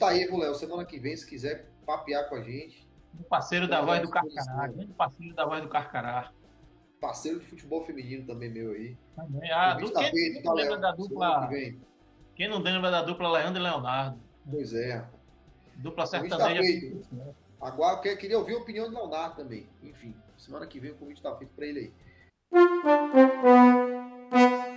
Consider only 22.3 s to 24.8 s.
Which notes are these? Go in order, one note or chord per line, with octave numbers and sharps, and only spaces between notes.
F4
D4
C4
B3
B3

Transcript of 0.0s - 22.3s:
tá aí, Léo. Semana que vem, se quiser papear com a gente. Um parceiro da voz do Carcará. Grande parceiro da voz do Carcará. Parceiro de futebol feminino também, meu aí. Também. Ah, do tá quem, feito, quem, tá, lembra da dupla, quem não lembra da dupla Leandro e Leonardo? Pois é, Dupla sertaneja. Tá Agora, eu queria ouvir a opinião do Leonardo também. Enfim, semana que vem o convite está feito para ele aí.